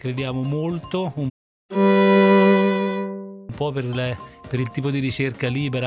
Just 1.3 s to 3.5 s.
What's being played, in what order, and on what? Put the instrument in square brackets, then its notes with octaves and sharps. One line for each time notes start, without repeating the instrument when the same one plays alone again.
[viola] G3 B4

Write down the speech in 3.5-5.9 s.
po' per le per il tipo di ricerca libera,